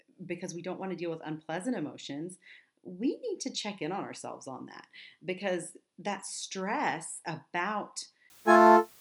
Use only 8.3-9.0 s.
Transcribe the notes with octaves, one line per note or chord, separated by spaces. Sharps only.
A3 F4 A4 G#5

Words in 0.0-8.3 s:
because we don't want to deal with unpleasant emotions, we need to check in on ourselves on that because that stress about